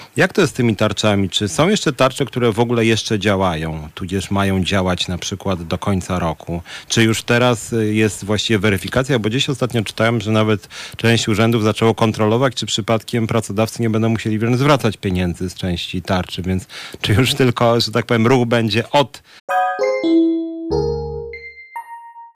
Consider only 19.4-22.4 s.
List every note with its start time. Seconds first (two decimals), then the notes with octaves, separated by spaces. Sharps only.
19.49 C#5 F#5 B5 D#6 G6 G#6
19.79 G#4 C5 C7
20.04 E4
20.70 D2 G#4 A#4
21.33 C7
21.76 A#5